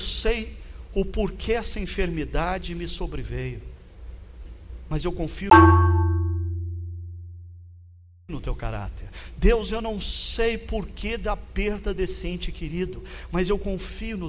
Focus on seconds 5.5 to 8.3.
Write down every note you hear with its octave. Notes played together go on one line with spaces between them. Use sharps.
F2 E4 C#6 G6